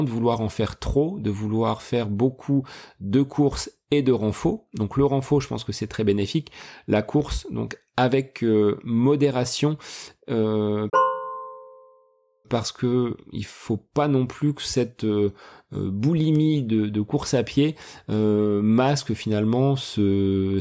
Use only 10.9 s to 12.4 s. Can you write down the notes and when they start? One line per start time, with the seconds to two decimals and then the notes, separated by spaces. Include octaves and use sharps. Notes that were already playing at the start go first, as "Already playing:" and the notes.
10.93 A4 C5 A#5 C6 C#6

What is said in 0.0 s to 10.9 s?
de vouloir en faire trop, de vouloir faire beaucoup de courses et de renfort. Donc le renfort, je pense que c'est très bénéfique. La course, donc avec euh, modération euh,